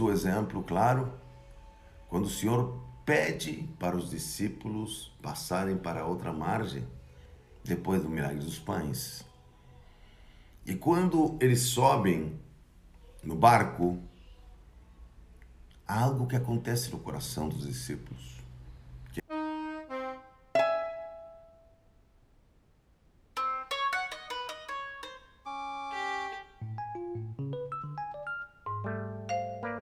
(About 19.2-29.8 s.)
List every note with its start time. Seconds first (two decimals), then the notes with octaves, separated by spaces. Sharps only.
19.31 D#4
19.89 C4
20.55 E5 G#5
23.37 C4
23.71 C#5
23.93 F#5
24.12 D#5
24.30 B4
24.49 D#5
24.68 C#5
25.03 C5
25.46 C#4 D6
25.91 G4
26.62 A2
26.78 G#5
26.95 F4
27.16 A2
27.39 C#3
27.53 B4
27.72 E6
27.84 D3
27.98 G#5
28.14 D5
28.27 F6
28.66 G#2
28.84 G3 A3
29.29 C5 F5
29.63 A#3 B4 D5